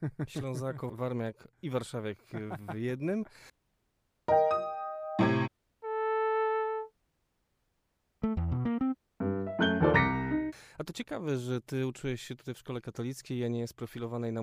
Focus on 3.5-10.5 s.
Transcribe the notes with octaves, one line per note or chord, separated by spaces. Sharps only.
A#4 D#5 G5
D#6
A2 C3 G#6
A4
A3
E2
B2
A#3
C4
G2
E5
F#2 A3 F#6 G6 G7
D#2 D#3 F4 A4 C5 D5
C2 A#5 D6 A#6 B6 C#7
D#4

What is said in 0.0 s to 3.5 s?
Ślązako, Warmiak i Warszawiak w jednym.